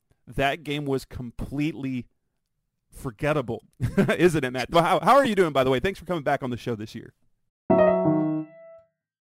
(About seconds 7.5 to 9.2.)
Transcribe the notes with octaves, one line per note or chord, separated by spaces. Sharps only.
F#3 E5
D#5
E5
D#3